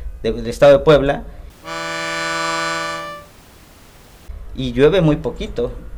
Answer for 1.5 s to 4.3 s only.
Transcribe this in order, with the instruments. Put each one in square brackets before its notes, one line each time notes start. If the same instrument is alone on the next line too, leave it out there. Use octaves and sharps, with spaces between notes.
[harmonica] E3 D5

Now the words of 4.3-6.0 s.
y llueve muy poquito.